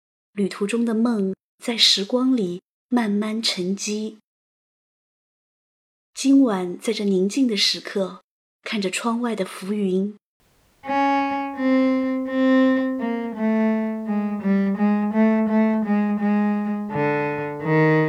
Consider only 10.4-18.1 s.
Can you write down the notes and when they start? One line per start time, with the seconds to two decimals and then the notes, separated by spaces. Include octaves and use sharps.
10.86 C#4
11.57 C4
12.29 C4
13.00 A#3
13.35 A3
14.07 G#3
14.42 G3
14.78 G#3
15.14 A3
15.49 A3
15.85 G#3
16.20 G#3
16.91 D3
17.63 D#3